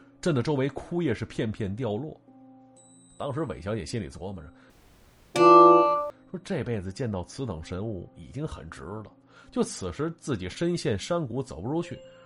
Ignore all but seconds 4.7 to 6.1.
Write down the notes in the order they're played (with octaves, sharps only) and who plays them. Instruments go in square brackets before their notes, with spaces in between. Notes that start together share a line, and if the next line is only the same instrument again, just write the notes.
[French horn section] E3 F4 [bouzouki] D4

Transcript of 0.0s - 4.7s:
震得周围枯叶是片片掉落。当时韦小姐心里琢磨着，